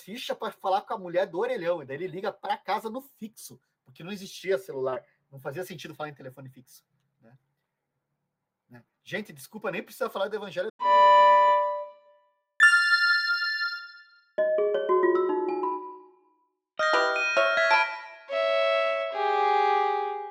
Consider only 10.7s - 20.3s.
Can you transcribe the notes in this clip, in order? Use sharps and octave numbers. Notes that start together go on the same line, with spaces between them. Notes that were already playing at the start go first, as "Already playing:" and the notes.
D5 B5
F6 A6
D#5
G#4
C#5
F#4
F4
E6
D#4
G#5
B5
D#5 F6 G6 A#6
E4 G4 B4
D#7
C#5 E5 F6
E5 G#6 B6
A5 B5 F6 G#6 D7
C#5 E5
G4 G#4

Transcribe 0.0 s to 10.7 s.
fichas para falar com a mulher do orelhão. E daí ele liga para casa no fixo, porque não existia celular. Não fazia sentido falar em telefone fixo. Gente, desculpa, nem precisa falar do Evangelho